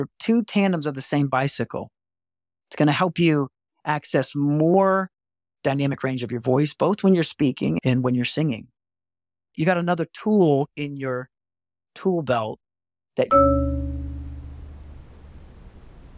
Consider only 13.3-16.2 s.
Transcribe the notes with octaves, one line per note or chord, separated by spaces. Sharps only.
D2 B2 C#4 C#5 E6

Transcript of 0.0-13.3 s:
are two tandems of the same bicycle. It's going to help you access more dynamic range of your voice, both when you're speaking and when you're singing. You got another tool in your tool belt that